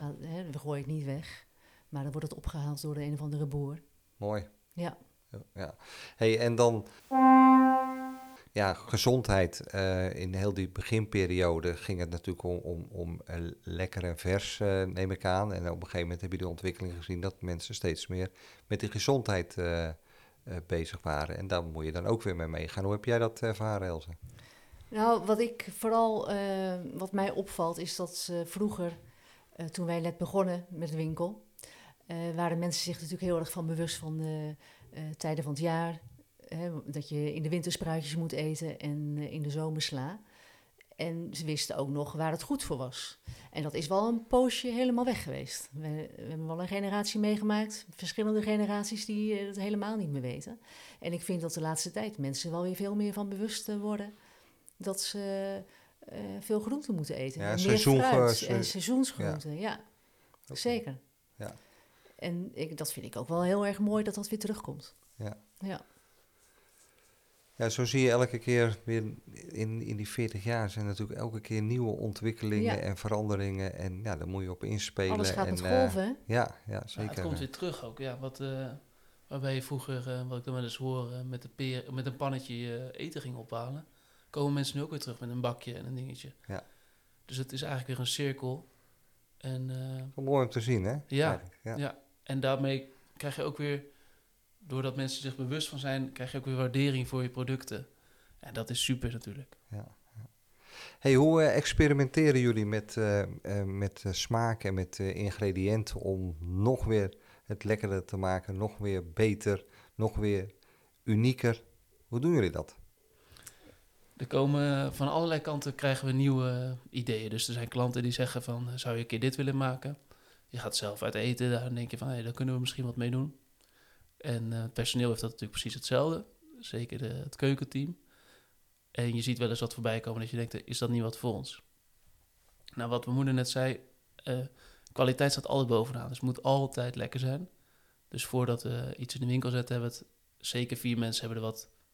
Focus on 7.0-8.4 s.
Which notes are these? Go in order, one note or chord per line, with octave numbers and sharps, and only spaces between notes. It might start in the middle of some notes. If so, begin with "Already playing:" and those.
C4